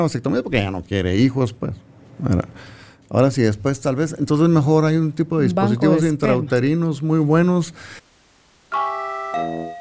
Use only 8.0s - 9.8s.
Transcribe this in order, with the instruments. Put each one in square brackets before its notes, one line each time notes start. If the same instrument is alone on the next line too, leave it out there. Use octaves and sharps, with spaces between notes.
[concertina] G4 E5 [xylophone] G#5 C#6 F6
[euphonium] E2 [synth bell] F5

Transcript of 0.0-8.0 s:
vasectomía, es porque ya no quiere hijos, pues. Ahora, ahora sí, después tal vez, entonces mejor hay un tipo de dispositivos de intrauterinos muy buenos